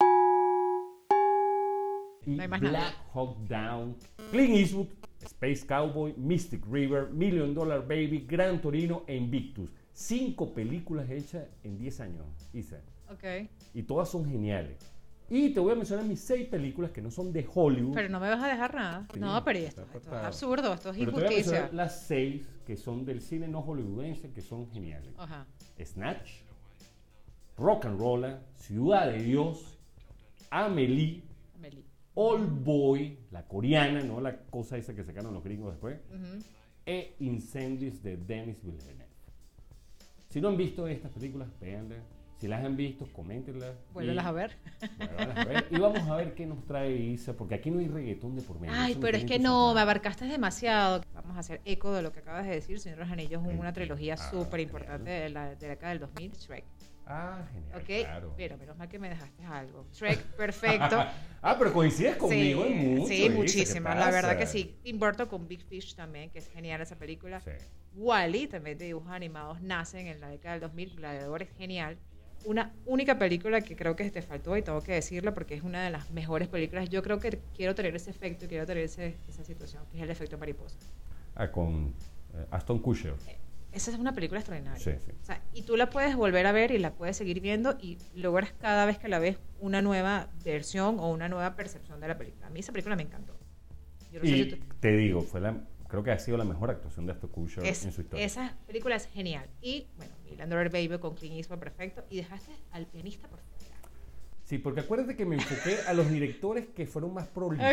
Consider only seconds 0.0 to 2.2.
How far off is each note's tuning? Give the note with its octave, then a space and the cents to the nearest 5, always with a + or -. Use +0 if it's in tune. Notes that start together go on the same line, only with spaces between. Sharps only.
F#4 -25 G#5 +0 B5 -35
G4 +10 G#5 +0